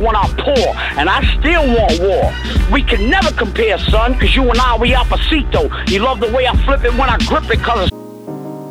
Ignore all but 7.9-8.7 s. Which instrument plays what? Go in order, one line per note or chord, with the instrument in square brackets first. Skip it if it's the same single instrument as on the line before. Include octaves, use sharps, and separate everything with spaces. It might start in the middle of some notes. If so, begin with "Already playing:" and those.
Already playing: [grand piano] A#2 G#3 C4 D#4
D3 G3 C4 D#4
D#4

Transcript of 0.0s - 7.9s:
when I pour, and I still want war. We can never compare, son, cause you and I, we opposito. You love the way I flip it when I grip it, cause